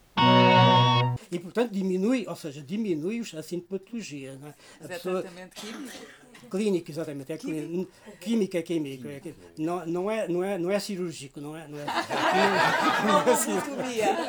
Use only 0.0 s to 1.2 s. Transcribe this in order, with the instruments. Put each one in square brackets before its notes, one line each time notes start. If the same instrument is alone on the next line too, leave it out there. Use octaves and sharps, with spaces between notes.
[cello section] B2 [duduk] F#3 [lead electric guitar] F#4 [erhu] A#5